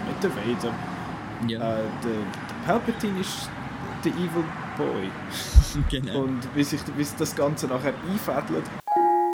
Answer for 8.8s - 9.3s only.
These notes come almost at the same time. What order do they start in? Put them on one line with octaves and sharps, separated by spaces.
G#5 F5 F4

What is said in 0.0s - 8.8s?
nicht der Vader. Ja. Äh, der, der Palpatine ist der Evil Boy. genau. Und wie sich wie das Ganze nachher einfädelt,